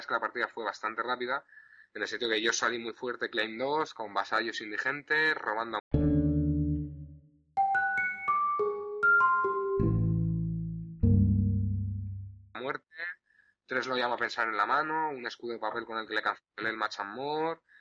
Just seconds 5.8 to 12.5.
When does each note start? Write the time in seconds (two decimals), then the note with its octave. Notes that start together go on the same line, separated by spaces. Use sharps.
5.94 D#2 D3 C#4
7.57 G5
7.75 F#6
7.98 C#7
8.28 D6
8.59 G#4
9.03 F6
9.20 C6
9.44 G4
9.79 A1 E3
11.03 C#2 G2 A#3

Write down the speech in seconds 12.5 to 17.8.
muerte, tres lo llamo a pensar en la mano, un escudo de papel con el que le cancelé el match and more,